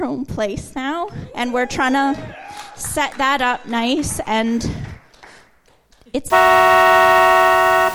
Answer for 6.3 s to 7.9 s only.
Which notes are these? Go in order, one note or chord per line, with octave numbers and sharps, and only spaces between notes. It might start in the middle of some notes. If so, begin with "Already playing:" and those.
F#4 E5 A#5